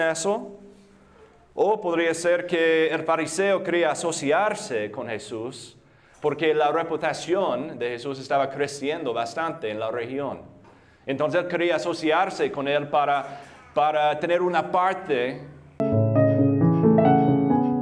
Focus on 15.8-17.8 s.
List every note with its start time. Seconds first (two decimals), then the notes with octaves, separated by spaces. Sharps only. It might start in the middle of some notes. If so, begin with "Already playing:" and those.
Already playing: C#3 A3 E5
15.92 A2
16.15 C#3 D#5
16.38 C#3
16.61 E3
16.83 A3
16.98 E5
17.05 C#3 F#5
17.28 C#3
17.50 B3 G#5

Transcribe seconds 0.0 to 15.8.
eso. O podría ser que el fariseo quería asociarse con Jesús porque la reputación de Jesús estaba creciendo bastante en la región. Entonces él quería asociarse con él para, para tener una parte